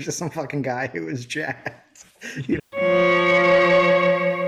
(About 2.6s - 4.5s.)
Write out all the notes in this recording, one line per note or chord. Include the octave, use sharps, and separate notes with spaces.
F3 C#5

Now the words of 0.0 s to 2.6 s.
just some fucking guy who was jacked, you